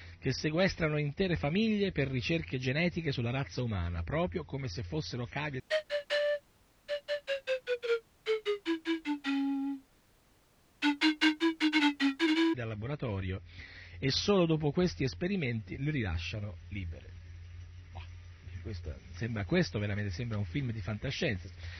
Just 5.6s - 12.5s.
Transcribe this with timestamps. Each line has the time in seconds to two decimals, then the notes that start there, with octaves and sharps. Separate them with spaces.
5.71 D#5
5.91 D5
6.10 D5
6.89 D5
7.09 D5
7.28 C#5
7.48 C5
7.68 B4
7.83 B4
7.87 A#4
8.27 A4
8.46 G#4
8.66 E4
8.86 E4
9.05 D4
9.25 C#4
10.83 D4
11.02 D#4
11.22 D#4
11.41 E4
11.61 D#4
11.73 D#4
11.81 D4
12.00 C#4
12.20 E4
12.28 D#4
12.35 E4